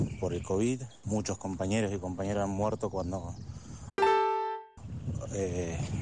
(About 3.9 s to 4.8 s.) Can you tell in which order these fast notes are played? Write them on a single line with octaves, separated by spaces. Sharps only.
G4 A5 A4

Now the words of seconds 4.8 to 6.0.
eh,